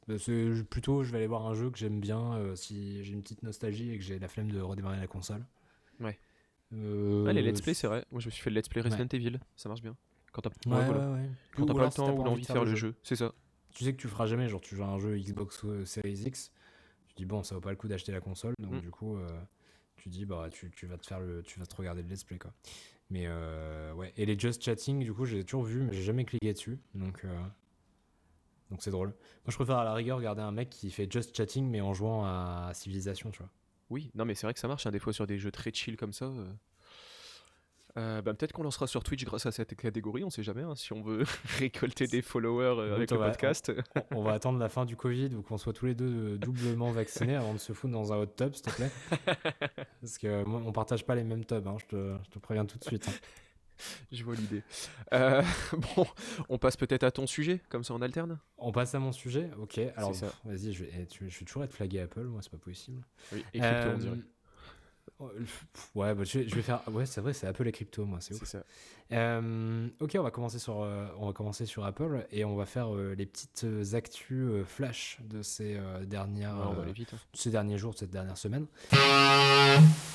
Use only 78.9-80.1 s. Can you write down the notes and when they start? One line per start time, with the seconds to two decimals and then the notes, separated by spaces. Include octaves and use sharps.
78.93 C#3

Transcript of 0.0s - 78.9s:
Parce que je- plutôt, je vais aller voir un jeu que j'aime bien euh, si j'ai une petite nostalgie et que j'ai la flemme de redémarrer la console. Ouais. Ah, les let's play, c'est vrai. Moi, je me suis fait le let's play Resident Evil. Ça marche bien. Quand t'as Ouais, ouais, voilà. pas le temps t'as ou l'envie de faire le jeu. C'est ça. Tu sais que tu feras jamais, genre tu joues à un jeu Xbox Series X, dis bon, ça vaut pas le coup d'acheter la console, donc Mm. du coup, euh, tu dis bah tu, tu vas te faire le, tu vas te regarder le let's play quoi. Mais euh, ouais, et les Just Chatting, du coup, j'ai toujours vu, mais j'ai jamais cliqué dessus, donc euh, donc c'est drôle. Moi, je préfère à la rigueur regarder un mec qui fait Just Chatting, mais en jouant à Civilization, tu vois. Oui, non, mais c'est vrai que ça marche, hein, des fois, sur des jeux très chill comme ça. euh. Euh, bah, peut-être qu'on lancera sur Twitch grâce à cette catégorie, on sait jamais, hein, si on veut récolter des followers euh, avec le va- podcast. On, on va attendre la fin du Covid ou qu'on soit tous les deux euh, doublement vaccinés avant de se foutre dans un hot tub, s'il te plaît. Parce que euh, moi, on partage pas les mêmes tubs, hein, je, te, je te préviens tout de suite. hein. Je vois l'idée. Euh, bon, on passe peut-être à ton sujet, comme ça on alterne. On passe à mon sujet, ok. Alors, vas-y, je vais, eh, je vais toujours être flagué Apple, moi, c'est pas possible. Oui, et crypto, on dirait. Oh, Ouais, bah, je, vais, je vais faire. Ouais, c'est vrai, c'est Apple et crypto, moi, c'est C'est ouf. ça. Euh, ok, on va commencer sur, euh, on va commencer sur Apple et on va faire euh, les petites actus euh, flash de ces euh, dernières, Ouais, on va euh, aller vite. hein. ces derniers jours, de cette dernière semaine.